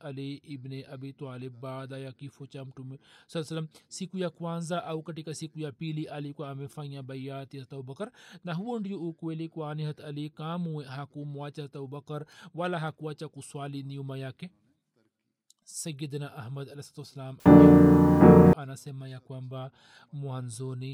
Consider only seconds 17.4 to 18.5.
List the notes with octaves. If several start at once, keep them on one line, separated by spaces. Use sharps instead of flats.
F2 D3 F#3 A#3 D4
F2 D3 F#3 A#3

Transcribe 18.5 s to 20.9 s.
anasema ya kwamba mwanzoni